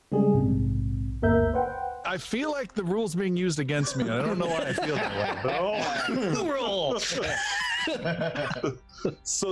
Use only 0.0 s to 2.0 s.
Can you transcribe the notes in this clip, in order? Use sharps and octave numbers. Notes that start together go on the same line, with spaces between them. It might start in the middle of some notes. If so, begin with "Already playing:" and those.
C#3 G3 G#3 G#4
A#1 G#2 C3
G1 D2 A#3 A#4 E5 G6
B4 C5 F#5 G5